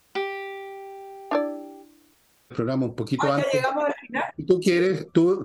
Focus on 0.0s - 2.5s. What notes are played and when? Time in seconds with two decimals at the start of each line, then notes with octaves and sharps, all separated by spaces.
0.15 G4
1.31 D4 E4 D5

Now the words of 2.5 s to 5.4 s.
programa un poquito ah, antes. llegamos al final? Tú quieres, tú,